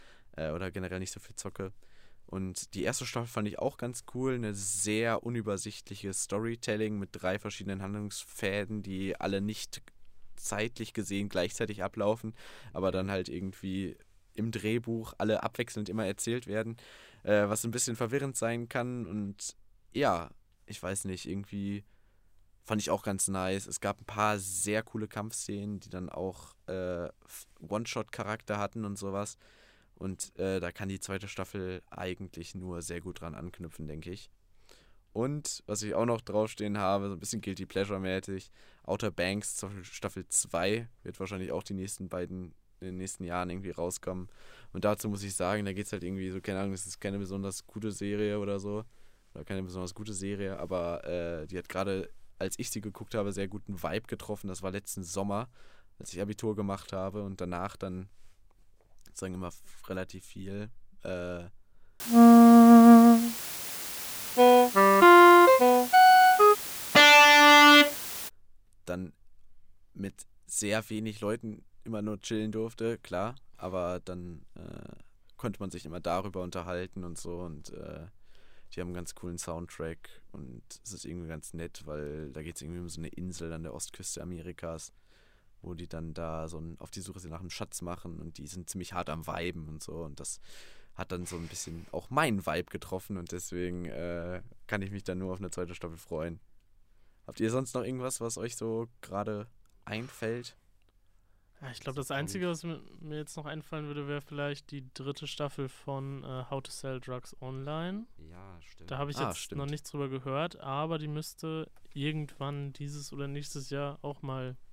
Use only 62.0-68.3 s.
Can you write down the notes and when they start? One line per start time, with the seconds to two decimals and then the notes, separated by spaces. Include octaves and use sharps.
62.08 A#3
64.38 B3
64.76 G3
65.02 F4
65.47 C5
65.61 B3
65.93 F#5
66.40 G#4
66.96 D4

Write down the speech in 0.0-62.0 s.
äh, oder generell nicht so viel zocke. Und die erste Staffel fand ich auch ganz cool, eine sehr unübersichtliche Storytelling mit drei verschiedenen Handlungsfäden, die alle nicht zeitlich gesehen gleichzeitig ablaufen, aber dann halt irgendwie im Drehbuch alle abwechselnd immer erzählt werden, äh, was ein bisschen verwirrend sein kann und ja, ich weiß nicht, irgendwie Fand ich auch ganz nice. Es gab ein paar sehr coole Kampfszenen, die dann auch äh, One-Shot-Charakter hatten und sowas. Und äh, da kann die zweite Staffel eigentlich nur sehr gut dran anknüpfen, denke ich. Und was ich auch noch draufstehen habe, so ein bisschen Guilty Pleasure-mäßig, Outer Banks Staffel 2 wird wahrscheinlich auch die nächsten beiden in den nächsten Jahren irgendwie rauskommen. Und dazu muss ich sagen, da geht es halt irgendwie so, keine Ahnung, es ist keine besonders gute Serie oder so. Oder keine besonders gute Serie, aber äh, die hat gerade als ich sie geguckt habe, sehr guten Vibe getroffen. Das war letzten Sommer, als ich Abitur gemacht habe und danach dann, sagen wir mal, relativ viel. Äh,